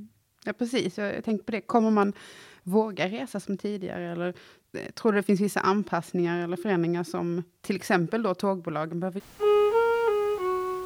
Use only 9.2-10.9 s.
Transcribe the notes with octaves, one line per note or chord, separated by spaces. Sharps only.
G#4
A#4
G#4
F#4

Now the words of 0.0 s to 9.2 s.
Ja precis, jag tänkte på det. Kommer man våga resa som tidigare? Eller eh, tror du det finns vissa anpassningar eller förändringar som till exempel då tågbolagen behöver